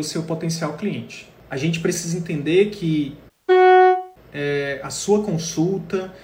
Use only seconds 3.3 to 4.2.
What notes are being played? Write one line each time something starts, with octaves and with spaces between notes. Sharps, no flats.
F#4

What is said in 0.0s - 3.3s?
seu potencial cliente. A gente precisa entender que